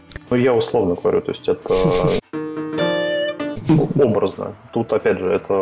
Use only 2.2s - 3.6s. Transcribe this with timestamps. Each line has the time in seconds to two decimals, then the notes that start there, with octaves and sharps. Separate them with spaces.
2.33 D#3
2.57 D#3
2.73 D#3
2.79 F3 D5
3.40 D4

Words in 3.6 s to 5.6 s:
образно. Тут, опять же, это...